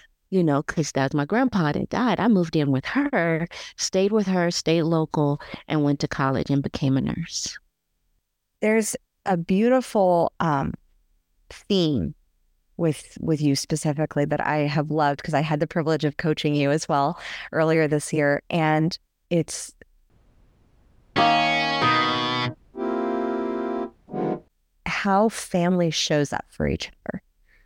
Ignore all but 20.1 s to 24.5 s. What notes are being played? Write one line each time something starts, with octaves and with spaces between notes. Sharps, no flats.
D#3 A#3 C#4
B2 D#4
A#3 C4 E4 F4 G4
D3 D#3 F3 G3 G#3 B3